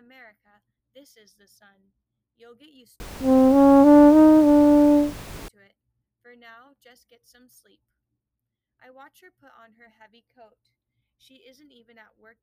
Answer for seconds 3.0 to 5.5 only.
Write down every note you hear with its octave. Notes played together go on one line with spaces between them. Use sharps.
C4
C#4
D4
D#4
D4